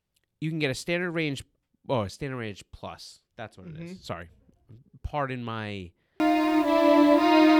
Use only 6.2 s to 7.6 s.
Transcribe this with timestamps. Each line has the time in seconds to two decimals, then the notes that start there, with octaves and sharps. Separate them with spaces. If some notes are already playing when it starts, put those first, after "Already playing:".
Already playing: D#4 F4
6.64 D4 E4
7.19 D#4 F4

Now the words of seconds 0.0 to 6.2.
you can get a standard range oh, a standard range plus. That's what it Mm-hmm. is. Sorry. Pardon my